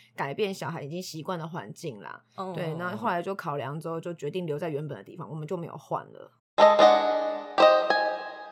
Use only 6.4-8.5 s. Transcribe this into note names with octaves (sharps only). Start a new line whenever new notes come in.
G#3 A4 A#4 D#5
G#3 D4 D#5 F#5
G4 C5 D#5
G#5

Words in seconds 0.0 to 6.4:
改变小孩已经习惯的环境啦。哦对，那后来就考量之后，就决定留在原本的地方，我们就没有换了。